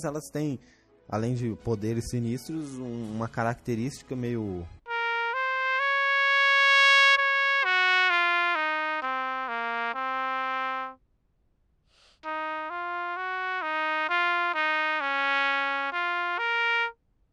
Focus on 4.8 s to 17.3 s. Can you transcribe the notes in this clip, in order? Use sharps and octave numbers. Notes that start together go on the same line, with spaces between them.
A#4
C5
C#5
C#5
F#4
F4
D#4
C4
A#3
C4
D#4
F4
F#4
D#4
F4
D#4
C#4
F4
A#4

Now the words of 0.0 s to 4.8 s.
elas têm, além de poderes sinistros, um- uma característica meio,